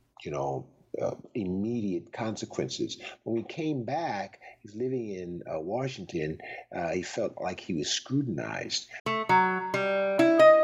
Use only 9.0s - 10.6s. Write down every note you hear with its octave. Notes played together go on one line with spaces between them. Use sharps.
A3
F#3
G3
E4
D#5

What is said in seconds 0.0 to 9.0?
you know, uh, immediate consequences. When we came back, he's living in uh, Washington. Uh, he felt like he was scrutinized.